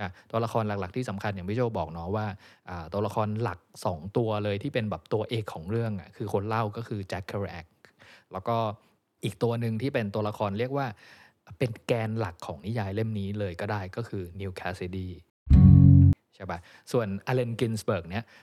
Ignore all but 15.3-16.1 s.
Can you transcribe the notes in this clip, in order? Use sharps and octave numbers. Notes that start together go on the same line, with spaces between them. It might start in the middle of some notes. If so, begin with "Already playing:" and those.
F#2 C#3